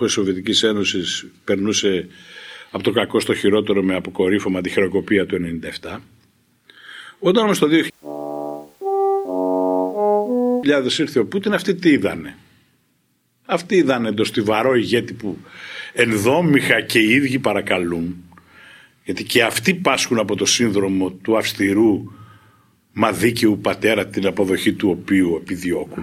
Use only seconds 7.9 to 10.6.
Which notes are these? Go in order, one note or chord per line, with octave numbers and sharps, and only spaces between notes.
D2
G4
F#2
G#3
B3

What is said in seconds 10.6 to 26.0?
2000 ήρθε ο Πούτιν αυτοί τι είδανε; Αυτοί είδαν το στιβαρό ηγέτη που ενδόμηχα και οι ίδιοι παρακαλούν γιατί και αυτοί πάσχουν από το σύνδρομο του αυστηρού μα δίκαιου πατέρα την αποδοχή του οποίου επιδιώκουν.